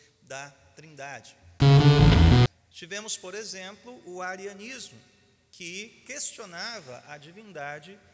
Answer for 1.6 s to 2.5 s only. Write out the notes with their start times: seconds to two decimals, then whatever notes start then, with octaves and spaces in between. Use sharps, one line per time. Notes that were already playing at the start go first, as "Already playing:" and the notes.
1.61 C#3
1.80 D3
1.99 A1
2.15 E2
2.31 B2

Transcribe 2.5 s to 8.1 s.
Tivemos, por exemplo, o arianismo, que questionava a divindade